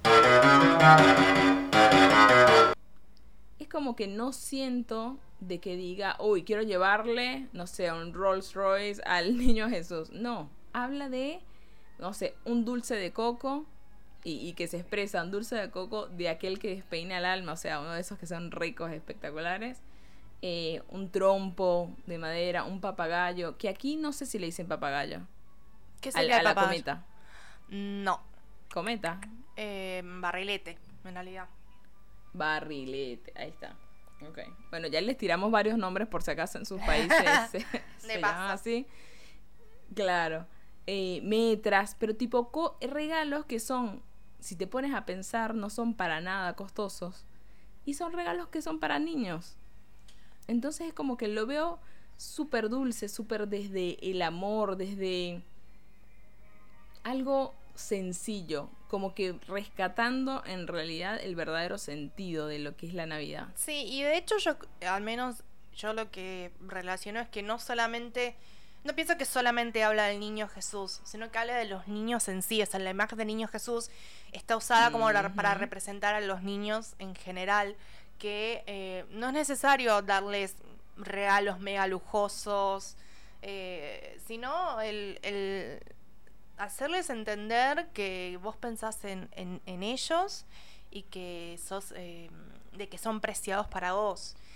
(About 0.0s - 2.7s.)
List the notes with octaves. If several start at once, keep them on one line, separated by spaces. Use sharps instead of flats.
A2
B2
C#3
E3
D#3
F#2
F#2
F#2
G#2
F#2
G#2
B2
A2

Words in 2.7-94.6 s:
Es como que no siento de que diga, uy, quiero llevarle, no sé, un Rolls Royce al niño Jesús. No, habla de, no sé, un dulce de coco y, y que se expresa un dulce de coco de aquel que despeina el alma, o sea, uno de esos que son ricos, espectaculares. Eh, un trompo de madera, un papagayo, que aquí no sé si le dicen papagayo. ¿Qué A, sería a el la cometa. No, Cometa. eh, barrilete, en realidad. Barrilete, ahí está. Ok. Bueno, ya les tiramos varios nombres por si acaso en sus países se, se llaman así. Claro. Eh, metras, pero tipo co- regalos que son, si te pones a pensar, no son para nada costosos. Y son regalos que son para niños. Entonces es como que lo veo súper dulce, súper desde el amor, desde algo sencillo, como que rescatando en realidad el verdadero sentido de lo que es la Navidad. Sí, y de hecho yo, al menos yo lo que relaciono es que no solamente, no pienso que solamente habla del niño Jesús, sino que habla de los niños en sí, o sea, la imagen del niño Jesús está usada como ra- para representar a los niños en general, que eh, no es necesario darles regalos mega lujosos, eh, sino el, el hacerles entender que vos pensás en, en- ellos y que sos eh, de que son preciados para vos.